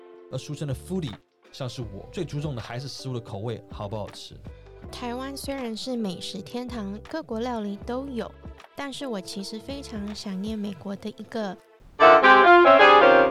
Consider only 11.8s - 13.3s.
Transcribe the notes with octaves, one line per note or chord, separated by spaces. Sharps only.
D3 D#3 F4 D5 E5 F#5
G#3 C4 G4
F4
C4 C#4 E5
G3 C4 D4 G#4
C3 D#3 C#4 F4 C5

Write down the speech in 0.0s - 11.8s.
而俗称的 foodie 像是我，最注重的还是食物的口味好不好吃。台湾虽然是美食天堂，各国料理都有，但是我其实非常想念美国的一个